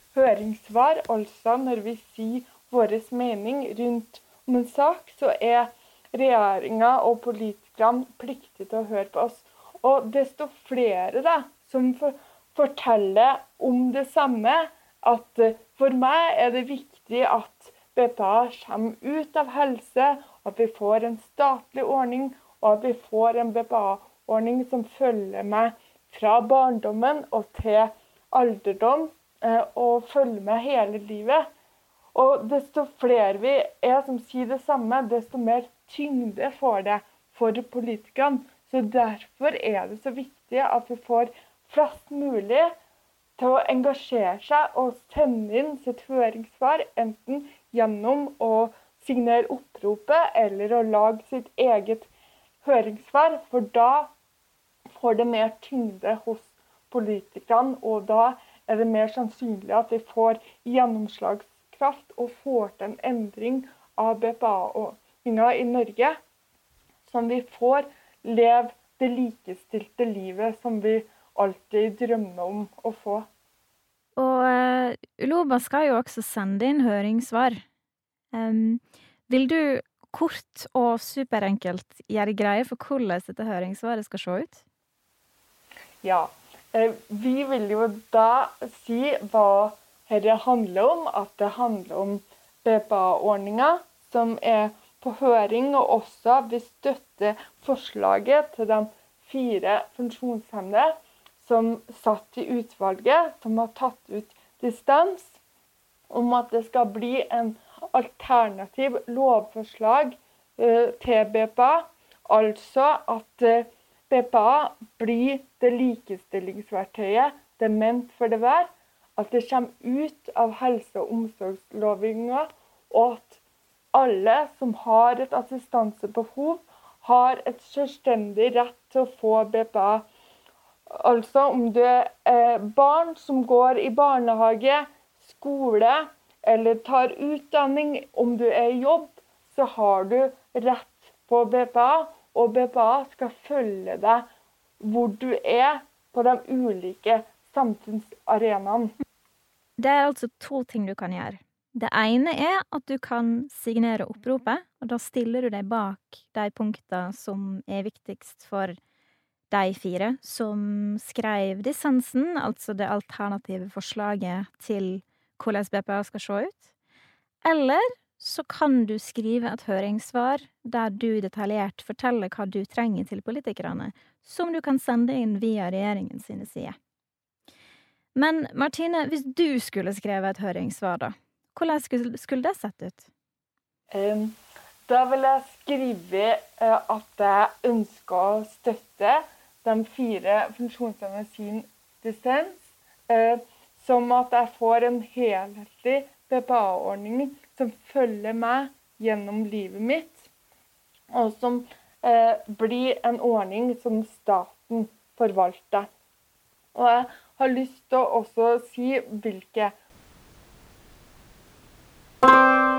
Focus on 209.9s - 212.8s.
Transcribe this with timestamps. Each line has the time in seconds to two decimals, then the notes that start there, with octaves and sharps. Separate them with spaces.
212.23 C4
212.28 C5
212.33 D5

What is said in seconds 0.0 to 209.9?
høringssvar, altså når vi sier vår mening rundt om en sak, så er regjeringa og politikerne pliktige til å høre på oss. Og desto flere da, som forteller om det samme, at eh, for meg er det viktig at BPA kommer ut av helse, at vi får en statlig ordning, og at vi får en BPA-ordning som følger meg fra barndommen og til alderdom, eh, og følger med hele livet. Og desto flere vi er som sier det samme, desto mer tyngde får det for politikerne. Så Derfor er det så viktig at vi får flest mulig til å engasjere seg og sende inn sitt høringssvar, enten gjennom å signere oppropet eller å lage sitt eget høringssvar. For da får det mer tyngde hos politikerne, og da er det mer sannsynlig at vi får gjennomslagskraft og får til en endring av BPA-ordninga i Norge, som vi får leve det likestilte livet som vi alltid drømme om å få. Og Uloba skal jo også sende inn høringssvar. Um, vil du kort og superenkelt gjøre greie for hvordan dette høringssvaret skal se ut? Ja. Uh, vi vil jo da si hva dette handler om. At det handler om BPA-ordninga, som er på høring, og også vi støtter forslaget til de fire funksjonshemmede som satt i utvalget, som har tatt ut distans, om at det skal bli en alternativ lovforslag uh, til BPA. Altså at eh, BPA blir det likestillingsverktøyet det er ment for det være. At det kommer ut av helse- og omsorgslovgivninga, og at alle som har et assistansebehov, har et selvstendig rett til å få BPA Altså om du er barn som går i barnehage, skole eller tar utdanning, om du er i jobb, så har du rett på BPA. Og BPA skal følge deg hvor du er på de ulike samfunnsarenaene. Det er altså to ting du kan gjøre. Det ene er at du kan signere oppropet, og da stiller du deg bak de punktene som er viktigst for deg de fire som skrev dissensen, altså det alternative forslaget til hvordan BPA skal se ut. Eller så kan du skrive et høringssvar der du detaljert forteller hva du trenger til politikerne, som du kan sende inn via regjeringen sine sider. Men Martine, hvis du skulle skrevet et høringssvar, da, hvordan skulle, det sett ut? Um, da vil jeg skrive uh, at jeg ønsker å støtte de fire funksjonshemmede sin dissens, uh, som at jeg får en helhetlig BPA-ordning som følger meg gjennom livet mitt, og som uh, blir en ordning som staten forvalter. Og jeg har lyst til å også si hvilke